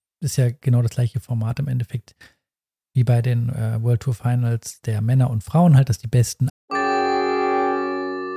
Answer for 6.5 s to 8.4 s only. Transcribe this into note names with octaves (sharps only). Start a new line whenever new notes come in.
F#2 C#4 G#4 G5 D6 A6